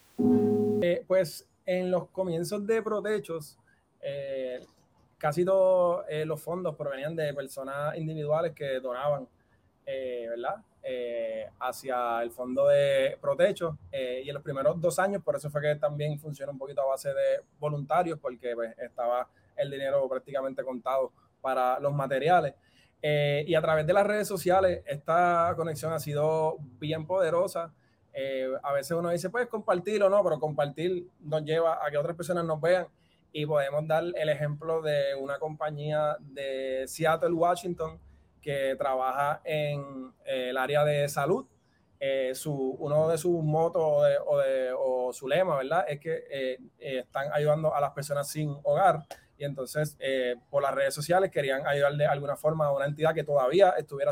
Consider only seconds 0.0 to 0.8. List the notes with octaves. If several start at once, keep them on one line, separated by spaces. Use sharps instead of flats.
A2 G#3 B3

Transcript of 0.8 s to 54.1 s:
pues en los comienzos de Protechos, casi todos los fondos provenían de personas individuales que donaban, ¿verdad? Eh, hacia el fondo de Protecho eh, y en los primeros dos años, por eso fue que también funciona un poquito a base de voluntarios, porque pues, estaba el dinero prácticamente contado para los materiales. Eh, y a través de las redes sociales, esta conexión ha sido bien poderosa. a veces uno dice, pues compartirlo, no, pero compartir nos lleva a que otras personas nos vean y podemos dar el ejemplo de una compañía de Seattle, Washington, que trabaja en eh, el área de salud. Eh, su, uno de sus motos o, de, o, su lema, ¿verdad? Es que eh, están ayudando a las personas sin hogar y entonces por las redes sociales querían ayudar de alguna forma a una entidad que todavía estuviera